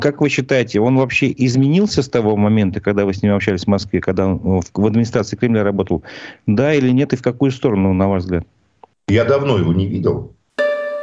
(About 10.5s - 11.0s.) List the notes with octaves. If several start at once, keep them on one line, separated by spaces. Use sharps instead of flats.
D5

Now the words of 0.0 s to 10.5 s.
Как вы считаете, он вообще изменился с того момента, когда вы с ним общались в Москве, когда он в администрации Кремля работал? Да или нет, и в какую сторону, на ваш взгляд? Я давно его не видел.